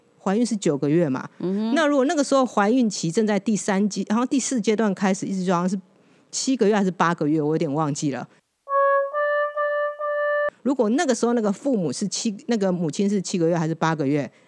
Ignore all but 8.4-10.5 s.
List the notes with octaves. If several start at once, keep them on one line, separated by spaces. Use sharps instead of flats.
C#5
D5
D5
D5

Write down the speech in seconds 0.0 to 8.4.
怀孕是九个月嘛，嗯那如果那个时候怀孕期正在第三阶，然后第四阶段开始，一直就好像是七个月还是八个月，我有点忘记了。